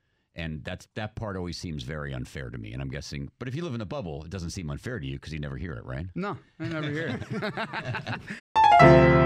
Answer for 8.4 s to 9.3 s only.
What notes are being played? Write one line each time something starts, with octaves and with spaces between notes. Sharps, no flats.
A5
G#5
F5
D2 C3 F3 E5